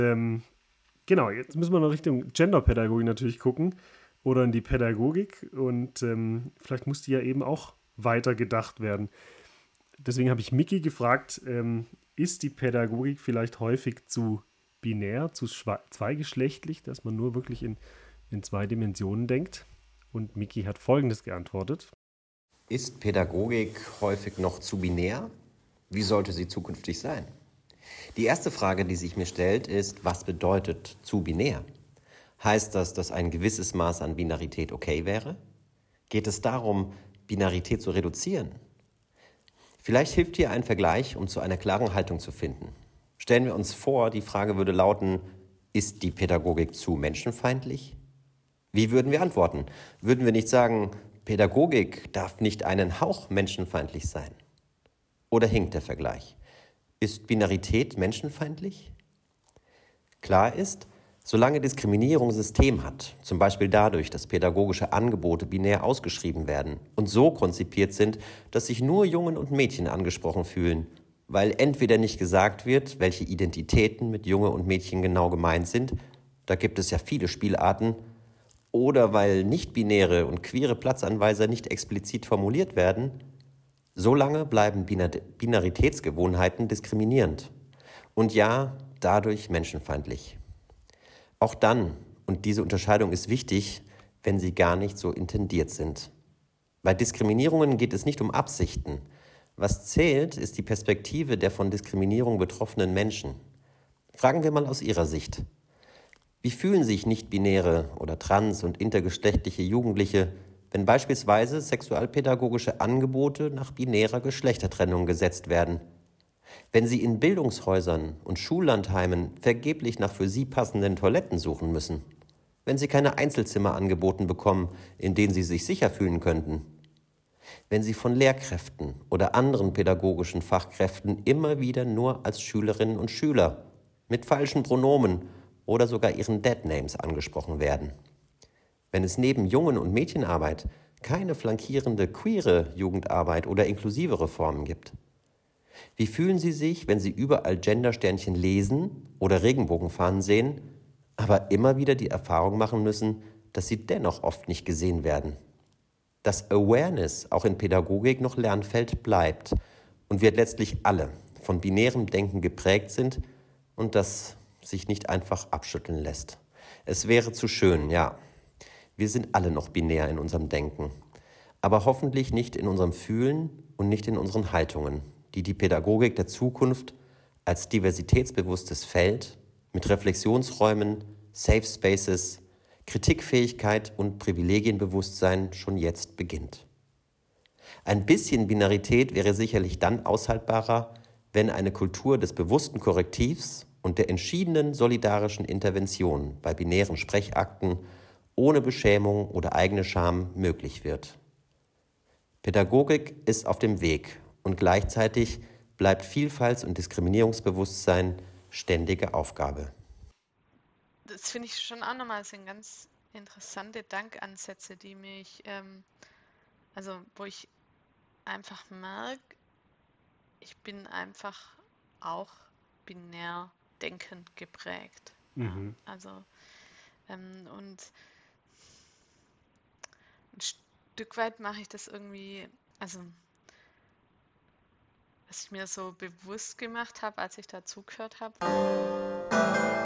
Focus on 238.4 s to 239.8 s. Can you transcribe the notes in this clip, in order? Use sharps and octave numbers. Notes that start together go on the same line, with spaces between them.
G2 F3
A2 E3 G3 B4
C5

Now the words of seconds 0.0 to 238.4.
ähm, genau, jetzt müssen wir noch Richtung Genderpädagogik natürlich gucken oder in die Pädagogik. Und ähm, vielleicht muss die ja eben auch weiter gedacht werden. Deswegen habe ich Miki gefragt, ähm, ist die Pädagogik vielleicht häufig zu binär, zu zweigeschlechtlich, dass man nur wirklich in, in zwei Dimensionen denkt? Und Miki hat Folgendes geantwortet. Ist Pädagogik häufig noch zu binär? Wie sollte sie zukünftig sein? Die erste Frage, die sich mir stellt, ist, was bedeutet zu binär? Heißt das, dass ein gewisses Maß an Binarität okay wäre? Geht es darum, Binarität zu reduzieren? Vielleicht hilft hier ein Vergleich, um zu einer klaren Haltung zu finden. Stellen wir uns vor, die Frage würde lauten, ist die Pädagogik zu menschenfeindlich? Wie würden wir antworten? Würden wir nicht sagen, Pädagogik darf nicht einen Hauch menschenfeindlich sein? Oder hinkt der Vergleich? Ist Binarität menschenfeindlich? Klar ist, solange Diskriminierung System hat, zum Beispiel dadurch, dass pädagogische Angebote binär ausgeschrieben werden und so konzipiert sind, dass sich nur Jungen und Mädchen angesprochen fühlen, weil entweder nicht gesagt wird, welche Identitäten mit Junge und Mädchen genau gemeint sind, da gibt es ja viele Spielarten, oder weil nicht-binäre und queere Platzanweiser nicht explizit formuliert werden, Solange bleiben Binaritätsgewohnheiten diskriminierend und ja, dadurch menschenfeindlich. Auch dann, und diese Unterscheidung ist wichtig, wenn sie gar nicht so intendiert sind. Bei Diskriminierungen geht es nicht um Absichten. Was zählt, ist die Perspektive der von Diskriminierung betroffenen Menschen. Fragen wir mal aus Ihrer Sicht. Wie fühlen sich nicht-binäre oder trans- und intergeschlechtliche Jugendliche wenn beispielsweise sexualpädagogische Angebote nach binärer Geschlechtertrennung gesetzt werden, wenn sie in Bildungshäusern und Schullandheimen vergeblich nach für sie passenden Toiletten suchen müssen, wenn sie keine Einzelzimmer angeboten bekommen, in denen sie sich sicher fühlen könnten, wenn sie von Lehrkräften oder anderen pädagogischen Fachkräften immer wieder nur als Schülerinnen und Schüler mit falschen Pronomen oder sogar ihren Deadnames angesprochen werden wenn es neben Jungen- und Mädchenarbeit keine flankierende queere Jugendarbeit oder inklusivere Formen gibt? Wie fühlen Sie sich, wenn Sie überall Gendersternchen lesen oder Regenbogenfahnen sehen, aber immer wieder die Erfahrung machen müssen, dass sie dennoch oft nicht gesehen werden? dass Awareness auch in Pädagogik noch Lernfeld bleibt und wir letztlich alle von binärem Denken geprägt sind und das sich nicht einfach abschütteln lässt. Es wäre zu schön, ja. Wir sind alle noch binär in unserem Denken, aber hoffentlich nicht in unserem Fühlen und nicht in unseren Haltungen, die die Pädagogik der Zukunft als diversitätsbewusstes Feld mit Reflexionsräumen, Safe Spaces, Kritikfähigkeit und Privilegienbewusstsein schon jetzt beginnt. Ein bisschen Binarität wäre sicherlich dann aushaltbarer, wenn eine Kultur des bewussten Korrektivs und der entschiedenen solidarischen Intervention bei binären Sprechakten ohne Beschämung oder eigene Scham möglich wird. Pädagogik ist auf dem Weg und gleichzeitig bleibt Vielfalts- und Diskriminierungsbewusstsein ständige Aufgabe. Das finde ich schon auch nochmal sind ganz interessante Dankansätze, die mich, ähm, also wo ich einfach merke, ich bin einfach auch binär denkend geprägt. Mhm. Also ähm, und ein Stück weit mache ich das irgendwie, also was ich mir so bewusst gemacht habe, als ich da zugehört habe,